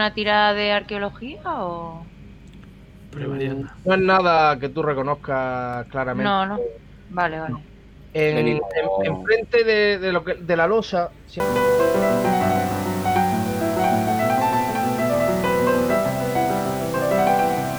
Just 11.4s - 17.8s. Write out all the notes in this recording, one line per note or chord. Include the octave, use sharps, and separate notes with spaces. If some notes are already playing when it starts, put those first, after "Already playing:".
Already playing: D2 G3 B4
B2
B4
B3
E4 C5
G3
E5
B2
F#3 G5
F#5
G2 E5
F#5
C4
G2
F#3
G2
F#5
F#3 G5
A2
B3
E4
F#3 F#5
G5
A2
A3 F#5
B2 E5
G5
C4 A5
B2 A5
A3
G5
B2
B2 E5
E2 D5
E5
F#3
C4 B4
B2
C5
E2
G3 E5
C3
B3
E4 F#5
G3
C3
E3
C3 C5
D5
G3 E5
F#5
B3 G5
E3 G5
F#5
C3